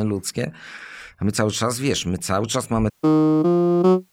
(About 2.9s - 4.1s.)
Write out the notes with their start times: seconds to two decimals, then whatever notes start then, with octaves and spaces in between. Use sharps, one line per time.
3.03 D#3
3.44 F3
3.84 F#3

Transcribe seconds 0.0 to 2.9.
ludzkie. A my cały czas, wiesz, my cały czas mamy